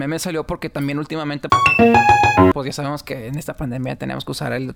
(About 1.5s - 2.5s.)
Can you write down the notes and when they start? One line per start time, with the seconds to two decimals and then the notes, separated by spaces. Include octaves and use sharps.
1.52 C#6
1.66 E7
1.79 A#3
1.94 G#5
2.09 G#5
2.23 G#5
2.37 F#2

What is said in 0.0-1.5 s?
meme salió porque también últimamente,